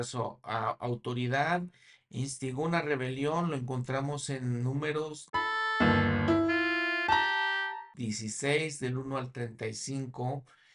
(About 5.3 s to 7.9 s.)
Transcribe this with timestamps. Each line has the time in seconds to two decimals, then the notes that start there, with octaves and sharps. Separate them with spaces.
5.34 A4 B5
5.80 G1 D#2
6.28 E4
6.49 F4
7.08 G4 A5 A#5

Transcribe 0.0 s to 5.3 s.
su autoridad, instigó una rebelión, lo encontramos en números